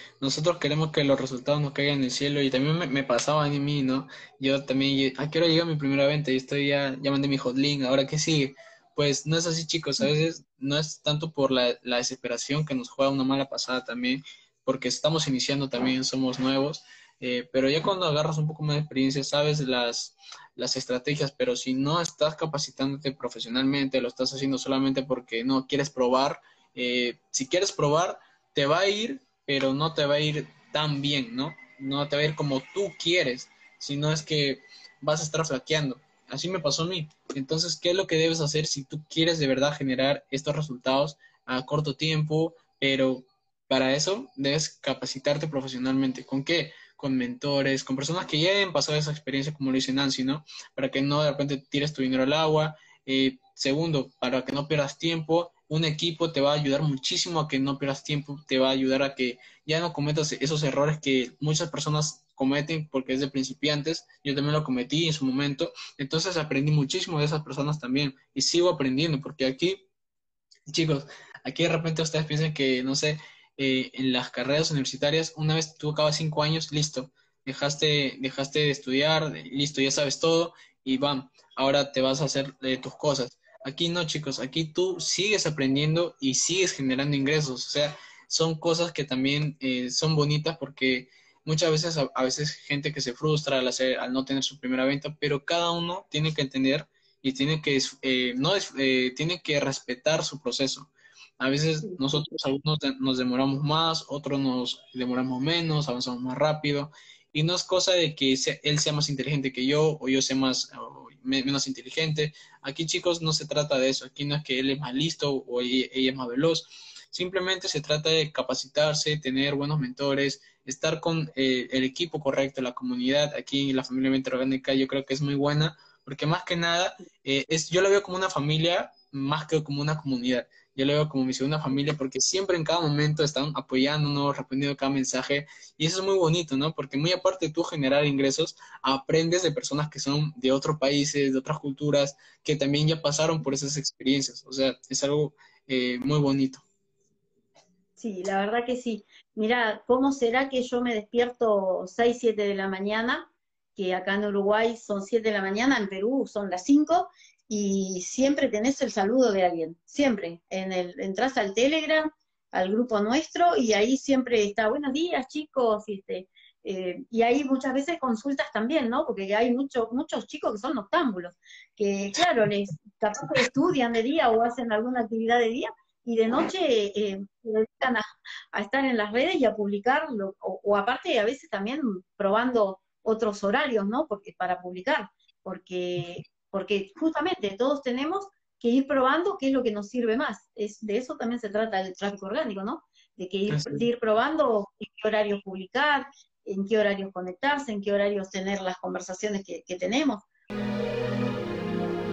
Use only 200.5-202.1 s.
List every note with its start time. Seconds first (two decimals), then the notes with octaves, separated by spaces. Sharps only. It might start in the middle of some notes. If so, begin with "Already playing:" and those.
Already playing: B2 G#3 B3 G#4 A#4 B4 D5
200.64 B4 D#5
200.93 G#4 B4
201.23 G#2 F3 A#3 F4 G#4